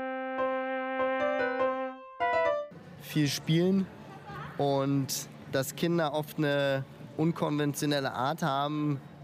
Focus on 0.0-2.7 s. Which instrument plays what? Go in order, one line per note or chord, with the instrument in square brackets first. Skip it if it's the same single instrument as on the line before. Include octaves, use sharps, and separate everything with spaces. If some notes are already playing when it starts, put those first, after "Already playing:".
Already playing: [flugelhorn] C4
[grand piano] C5
C5
D5
B4
C5
[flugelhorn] B4 [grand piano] F5
[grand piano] E5
D5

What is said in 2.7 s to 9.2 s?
viel spielen und dass Kinder oft eine unkonventionelle Art haben,